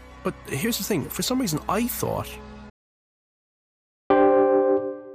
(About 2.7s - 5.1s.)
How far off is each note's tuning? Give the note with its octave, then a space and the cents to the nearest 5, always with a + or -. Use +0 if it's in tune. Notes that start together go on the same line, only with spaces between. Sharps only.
D4 +0 G4 +0 C5 +0